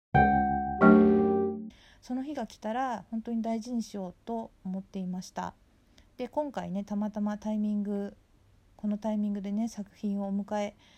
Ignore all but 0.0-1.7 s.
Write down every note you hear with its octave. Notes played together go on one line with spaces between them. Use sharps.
C#2 F#5 G5
F#2 F#3 A3 D4 G4